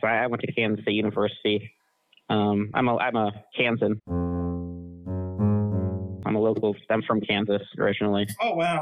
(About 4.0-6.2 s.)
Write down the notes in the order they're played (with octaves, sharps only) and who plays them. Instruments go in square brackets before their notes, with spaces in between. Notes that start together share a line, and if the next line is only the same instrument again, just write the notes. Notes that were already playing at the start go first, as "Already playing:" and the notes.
[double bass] F2
F#2
G#2
F#2